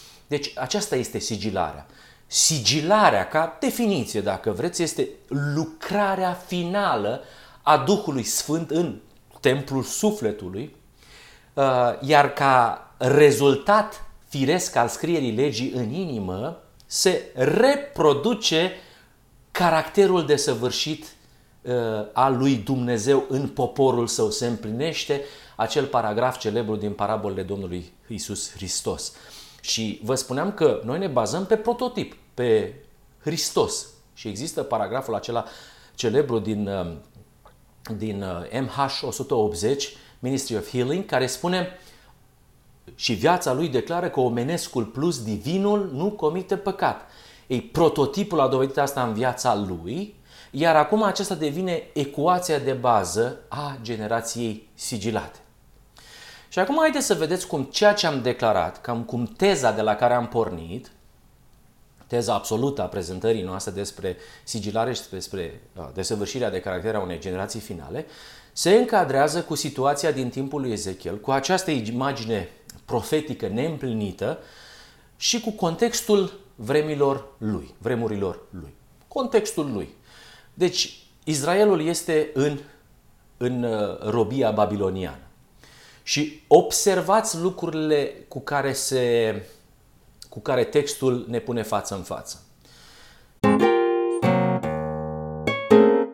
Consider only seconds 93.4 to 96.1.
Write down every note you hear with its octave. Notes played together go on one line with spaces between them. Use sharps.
F2 G#3 C4
F4 G4 A#4 G5
C3 F#3 A#3
D#2
C#5
A3 A#3 C4 C#4 G#4 A#4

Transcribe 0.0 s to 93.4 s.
Deci aceasta este sigilarea. Sigilarea, ca definiție, dacă vreți, este lucrarea finală a Duhului Sfânt în templul sufletului, uh, iar ca rezultat firesc al scrierii legii în inimă, se reproduce caracterul desăvârșit uh, al lui Dumnezeu în poporul său. Se împlinește acel paragraf celebru din parabolele Domnului Isus Hristos. Și vă spuneam că noi ne bazăm pe prototip, pe Hristos. Și există paragraful acela celebru din, uh, din MH 180, Ministry of Healing, care spune și viața lui declară că omenescul plus divinul nu comite păcat. Ei, prototipul a dovedit asta în viața lui, iar acum acesta devine ecuația de bază a generației sigilate. Și acum haideți să vedeți cum ceea ce am declarat, cam cum teza de la care am pornit, teza absolută a prezentării noastre despre sigilare și despre uh, desăvârșirea de caracter a unei generații finale, se încadrează cu situația din timpul lui Ezechiel, cu această imagine profetică neîmplinită și cu contextul vremilor lui, vremurilor lui. Contextul lui. Deci, Israelul este în, în uh, robia babiloniană. Și observați lucrurile cu care, se, cu care textul ne pune față în față.